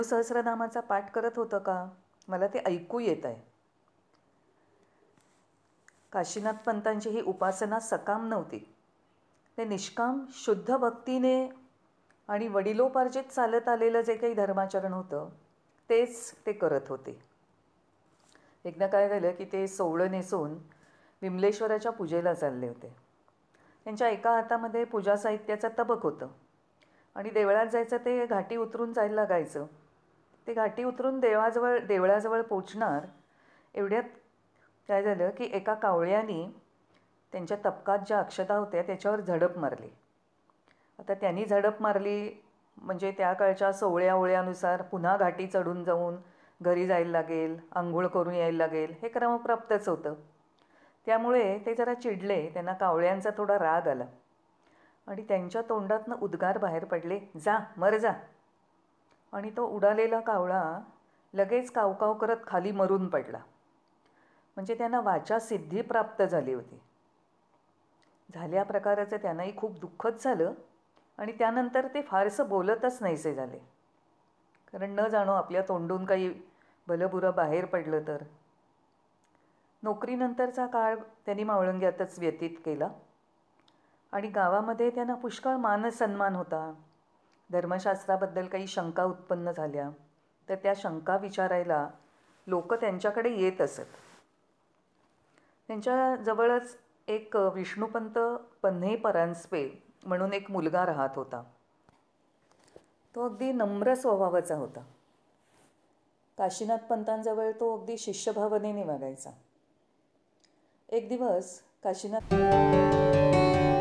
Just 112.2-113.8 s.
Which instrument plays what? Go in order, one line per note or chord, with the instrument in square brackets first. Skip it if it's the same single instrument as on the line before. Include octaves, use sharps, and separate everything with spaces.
[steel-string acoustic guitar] G3 [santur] G4
[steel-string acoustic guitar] D3 [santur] A4
[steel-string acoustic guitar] G3 [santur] C#5
[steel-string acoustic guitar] D3
D3
F#4
[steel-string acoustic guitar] D3 [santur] G5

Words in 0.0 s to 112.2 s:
सहस्रनामाचा पाठ करत होतं का? मला ते ऐकू येत आहे. काशीनाथ पंतांची ही उपासना सकाम नव्हती. ते निष्काम शुद्ध भक्तीने आणि वडिलोपार्जित चालत आलेलं जे काही धर्माचरण होतं तेच ते करत होते. एकदा काय झालं की ते सोवळं नेसून विमलेश्वराच्या पूजेला चालले होते. त्यांच्या एका हातामध्ये पूजा साहित्याचं तबक होतं. आणि देवळात जायचं ते घाटी उतरून जायला लागायचं. ते घाटी उतरून देवाजवळ देवळाजवळ पोचणार एवढ्यात काय झालं की एका कावळ्यानी त्यांच्या तबकात ज्या अक्षता होत्या त्याच्यावर झडप मारली. आता त्यांनी झडप मारली म्हणजे त्या काळच्या सोवळ्या ओळ्यानुसार पुन्हा घाटी चढून जाऊन घरी जायला लागेल आंघोळ करून यायला लागेल हे क्रमप्राप्तच होतं. त्यामुळे ते जरा चिडले त्यांना कावळ्यांचा थोडा राग आला. आणि त्यांच्या तोंडातनं उद्गार बाहेर पडले जा मर जा. आणि तो उडालेला कावळा लगेच कावकाव करत खाली मरून पडला. म्हणजे त्यांना वाचा सिद्धी प्राप्त झाली होती. झाल्या प्रकाराचं त्यांनाही खूप दुःखच झालं आणि त्यानंतर ते फारसं बोलतच नाहीसे झाले. कारण न जाणो आपल्या तोंडून काही भलंबुरं बाहेर पडलं तर. नोकरीनंतरचा काळ त्यांनी मावळंग्यातच व्यतीत केला. आणि गावामध्ये त्यांना पुष्कळ मानसन्मान होता. धर्मशास्त्राबद्दल काही शंका उत्पन्न झाल्या तर त्या शंका विचारायला लोक त्यांच्याकडे येत असत. त्यांच्याजवळच एक विष्णुपंत पन्हे परांजपे म्हणून एक मुलगा राहत होता. तो अगदी नम्र स्वभावाचा होता. काशीनाथ पंतांजवळ तो अगदी शिष्यभावनेने वागायचा. एक दिवस काशीनाथ